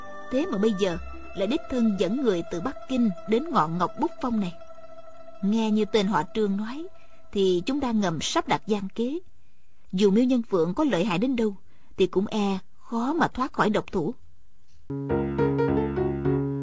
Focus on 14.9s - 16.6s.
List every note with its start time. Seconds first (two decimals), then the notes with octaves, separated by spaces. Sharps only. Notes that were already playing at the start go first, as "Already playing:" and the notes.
Already playing: C#3
15.09 C#2 A#4
15.38 C#3 A#4
15.58 A#4
15.68 C#2
15.77 A4
15.96 C#2 F#4
16.25 C#3 F#4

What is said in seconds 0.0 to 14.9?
Thế mà bây giờ lại đích thân dẫn người từ bắc kinh đến ngọn ngọc bút phong này. Nghe như tên họ trương nói, thì chúng đang ngầm sắp đặt gian kế. Dù miêu nhân phượng có lợi hại đến đâu, thì cũng e khó mà thoát khỏi độc thủ.